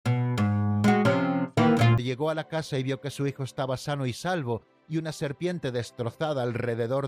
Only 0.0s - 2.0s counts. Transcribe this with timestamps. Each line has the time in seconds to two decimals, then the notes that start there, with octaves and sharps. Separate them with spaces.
0.06 B2
0.38 G#2
0.84 G#3 F#4
1.05 C3 F3 C#4
1.57 D#3 E3 A#3
1.77 D2 A#2 F4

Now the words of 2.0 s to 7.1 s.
llegó a la casa y vio que su hijo estaba sano y salvo y una serpiente destrozada alrededor